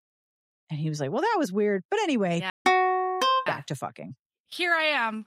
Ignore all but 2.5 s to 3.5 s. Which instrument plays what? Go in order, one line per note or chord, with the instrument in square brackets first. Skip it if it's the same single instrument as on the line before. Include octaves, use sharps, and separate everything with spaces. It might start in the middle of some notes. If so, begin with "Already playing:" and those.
[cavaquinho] F#4
C5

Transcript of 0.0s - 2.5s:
and he was like well that was weird but anyway Yeah.